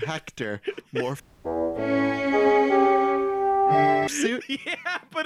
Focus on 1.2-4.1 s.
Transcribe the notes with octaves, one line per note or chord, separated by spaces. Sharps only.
E2
A2 C#4
G#3 B3 G#4
G4
D3 E5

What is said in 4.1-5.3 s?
suit? yeah, but